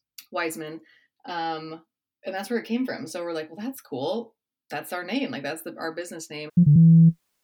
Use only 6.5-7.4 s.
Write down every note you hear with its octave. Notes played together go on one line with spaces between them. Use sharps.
F3
D3
E3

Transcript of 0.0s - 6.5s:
Wiseman. Um, and that's where it came from. So we're like, well, that's cool. That's our name. Like that's the, our business name.